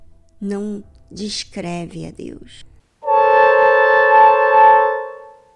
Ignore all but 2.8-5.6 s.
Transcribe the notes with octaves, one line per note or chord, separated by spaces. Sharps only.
A4 A#4 C5 C#5 A5